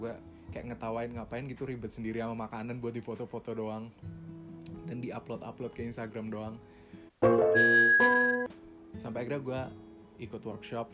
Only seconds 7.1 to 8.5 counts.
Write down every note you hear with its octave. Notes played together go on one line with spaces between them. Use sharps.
A#2 C5 C#6
A4 D#5
A#2 G#6
B3 B5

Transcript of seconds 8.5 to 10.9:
Sampai akhirnya gue ikut workshop